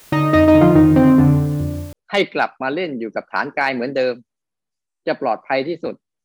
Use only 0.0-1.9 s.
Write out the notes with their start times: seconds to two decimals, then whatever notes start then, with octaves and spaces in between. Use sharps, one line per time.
0.12 D3 D#4 D#5
0.33 F2 D#4 D#5
0.48 D#4 D#5
0.55 D3
0.61 F3 F4
0.75 F2 D#3 D#4
0.96 D3 C4
1.18 F2 D3 D4
1.39 D3
1.60 F2